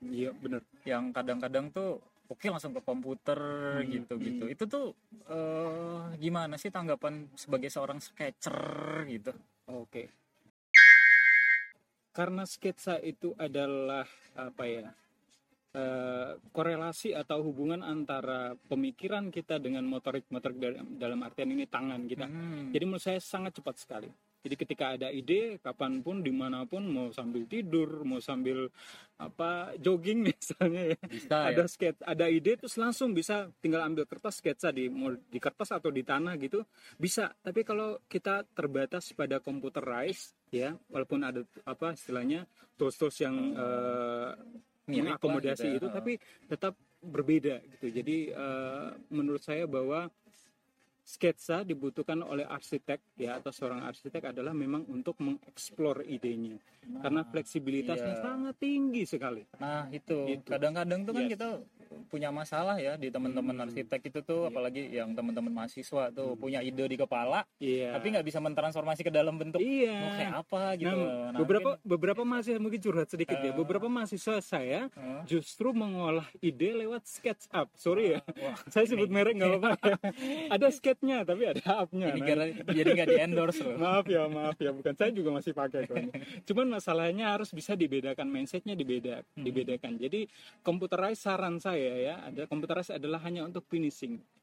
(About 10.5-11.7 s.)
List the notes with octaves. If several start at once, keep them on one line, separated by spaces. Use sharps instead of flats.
G6 G#6 A#6 C7 C#7